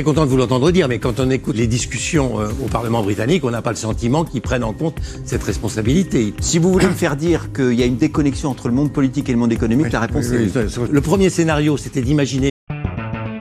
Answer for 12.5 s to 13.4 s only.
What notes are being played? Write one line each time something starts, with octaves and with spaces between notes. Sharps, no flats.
D3
F2
A2
A2
A3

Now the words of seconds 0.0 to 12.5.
content de vous l'entendre dire, mais quand on écoute les discussions euh, au Parlement britannique, on n'a pas le sentiment qu'ils prennent en compte cette responsabilité. Si vous voulez me faire dire qu'il y a une déconnexion entre le monde politique et le monde économique, la réponse Oui, est oui. oui, Le premier scénario, c'était d'imaginer